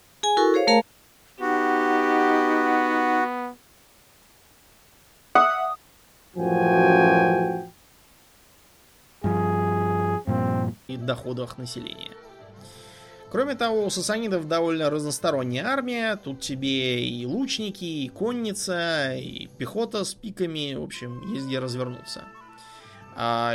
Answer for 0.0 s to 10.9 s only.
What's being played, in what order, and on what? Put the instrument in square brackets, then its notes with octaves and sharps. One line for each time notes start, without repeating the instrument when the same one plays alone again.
[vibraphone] G#4 G#5
E4 F#4 A4 A#4 C#6
G#4 C5 C#5 F5
A3 G#4 A#4 F5 A5 A#5
[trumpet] B3 [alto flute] D#4 [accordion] F#4 [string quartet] G4
[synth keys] E5 F#5 [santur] D#6
[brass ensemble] A1 F#2 F3 F#4 G5 G#5
[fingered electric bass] G2 F3 [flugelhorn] G#4
[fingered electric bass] G2 A#2 F3 [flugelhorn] C4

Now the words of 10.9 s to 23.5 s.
и доходах населения. Кроме того, у сасанидов довольно разносторонняя армия. Тут тебе и лучники, и конница, и пехота с пиками. В общем, есть где развернуться. А